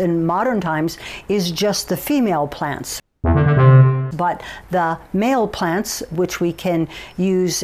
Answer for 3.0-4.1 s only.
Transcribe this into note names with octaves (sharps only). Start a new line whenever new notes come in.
E2
D3
D3
C3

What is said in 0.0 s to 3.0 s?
in modern times is just the female plants,